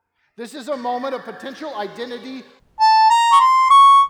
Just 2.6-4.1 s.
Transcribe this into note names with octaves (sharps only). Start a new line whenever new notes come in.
A5
A#5
C#6
C6
C#6